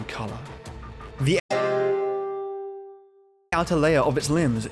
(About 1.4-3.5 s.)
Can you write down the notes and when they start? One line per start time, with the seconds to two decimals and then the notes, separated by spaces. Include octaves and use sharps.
1.50 C3 F3 G#3 G4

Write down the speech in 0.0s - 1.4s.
color. The